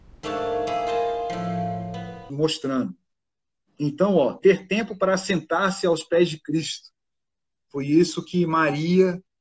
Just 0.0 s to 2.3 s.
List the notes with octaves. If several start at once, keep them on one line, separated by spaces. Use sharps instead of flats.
G#2 A3 A#3 D4 C#5 A5
A#3 E4 F4 G#4
F4 C5 D#5 A5
A2 F3
B3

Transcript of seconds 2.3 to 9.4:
mostrando. Então, ó, ter tempo para sentar-se aos pés de Cristo. Foi isso que Maria